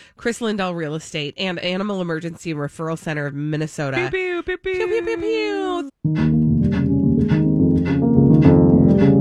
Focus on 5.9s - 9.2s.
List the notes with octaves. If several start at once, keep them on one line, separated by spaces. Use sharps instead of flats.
D#3
D#2
A#3
F1
G3
C#3
C#4
D#2
G#3
D#3
C4
F2
F3
C#3
A#3
C#2
D#3
F2
G3
F1
G3
C#3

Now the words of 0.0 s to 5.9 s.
Chris Lindell Real Estate and Animal Emergency and Referral Center of Minnesota. Pew, pew, pew, Pew, pew, pew, pew.